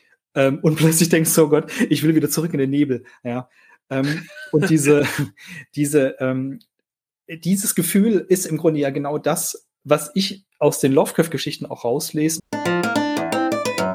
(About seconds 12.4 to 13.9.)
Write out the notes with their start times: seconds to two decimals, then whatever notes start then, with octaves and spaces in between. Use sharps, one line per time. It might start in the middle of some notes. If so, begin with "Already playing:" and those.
12.53 D4
12.65 F3
12.83 A#3
12.96 D4
13.17 E2
13.32 C4
13.52 D5
13.65 B4
13.78 F#2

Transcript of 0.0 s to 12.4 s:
Ähm, und plötzlich denkst du, oh Gott, ich will wieder zurück in den Nebel. Ja. Ähm, und diese, diese, ähm, dieses Gefühl ist im Grunde ja genau das, was ich aus den Lovecraft-Geschichten auch rauslese,